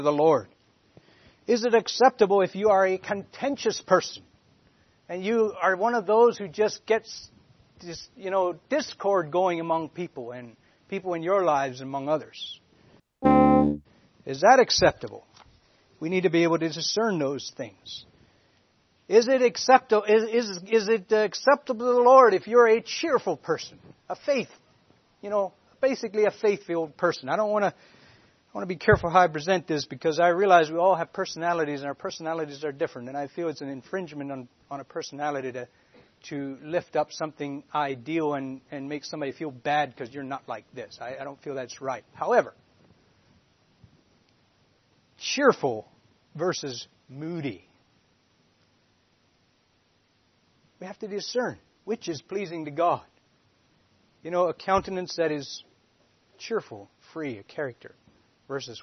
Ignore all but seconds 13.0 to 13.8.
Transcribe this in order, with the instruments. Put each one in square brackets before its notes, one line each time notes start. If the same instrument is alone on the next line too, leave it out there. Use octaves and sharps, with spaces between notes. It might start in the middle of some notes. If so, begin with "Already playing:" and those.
[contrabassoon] D2 [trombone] C4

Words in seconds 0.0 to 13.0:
the Lord? Is it acceptable if you are a contentious person and you are one of those who just gets you know, discord going among people and people in your lives among others?